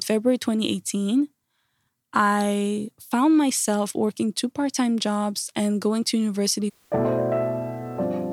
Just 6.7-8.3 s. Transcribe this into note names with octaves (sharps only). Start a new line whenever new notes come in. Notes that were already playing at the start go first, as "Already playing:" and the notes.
B2 A3 E4 D5
C5
D5
E5
G2 F3 C4 D5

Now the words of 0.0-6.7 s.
February 2018. I found myself working two part time jobs and going to university